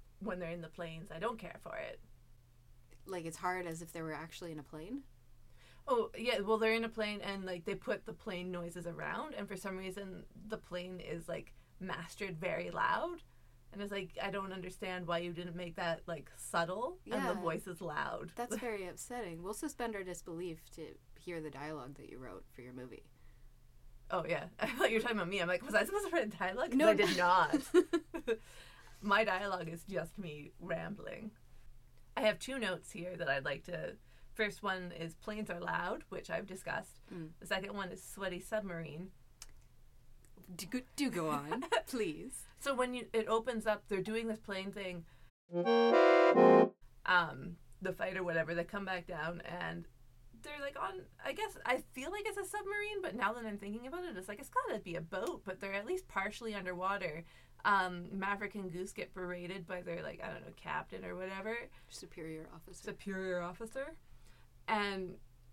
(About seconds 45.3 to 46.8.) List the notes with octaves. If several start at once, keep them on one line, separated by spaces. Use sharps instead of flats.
F3
A#3 C#5 G5
E4 F#4 B4 C5 D5 F5
F3 G#3 A#3 C4 F4 F#4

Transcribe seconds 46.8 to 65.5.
um, the fight or whatever. They come back down and they're like on. I guess I feel like it's a submarine, but now that I'm thinking about it, it's like it's gotta be a boat. But they're at least partially underwater. Um, Maverick and Goose get berated by their like I don't know captain or whatever Superior officer. superior officer, and